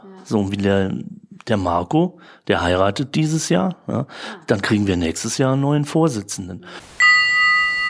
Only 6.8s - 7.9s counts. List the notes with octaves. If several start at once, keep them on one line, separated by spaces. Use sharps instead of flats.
D#6 B6